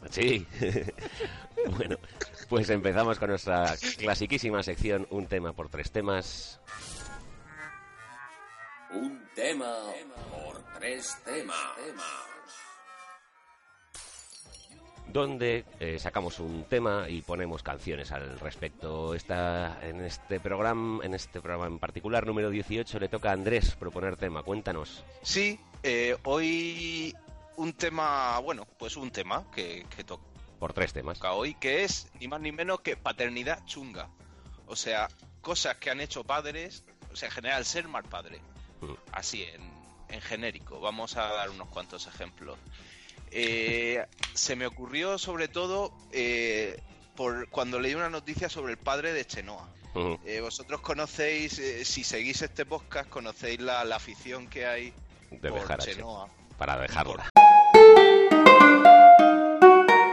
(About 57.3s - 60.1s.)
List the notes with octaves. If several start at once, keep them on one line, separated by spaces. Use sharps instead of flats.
G#5
A4
G4
D#4
C5
D4
F5
D#4
F#4
A#4